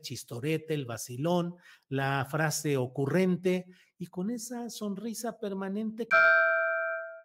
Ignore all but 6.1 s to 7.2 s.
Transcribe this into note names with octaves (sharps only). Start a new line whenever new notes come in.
E5 E6 F6 G6 D7